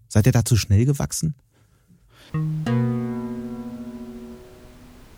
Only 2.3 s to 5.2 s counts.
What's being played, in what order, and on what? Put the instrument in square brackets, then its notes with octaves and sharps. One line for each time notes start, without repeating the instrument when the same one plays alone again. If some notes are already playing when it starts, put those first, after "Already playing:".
[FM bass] D#3
[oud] B2 [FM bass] A#3